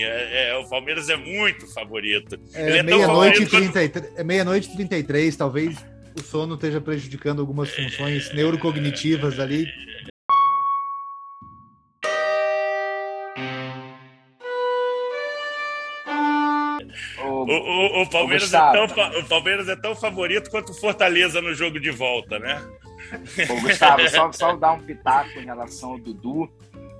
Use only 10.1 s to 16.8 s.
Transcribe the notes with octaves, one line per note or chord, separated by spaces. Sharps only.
C#6
G4 D#5
C3
B4
D5
D4 D5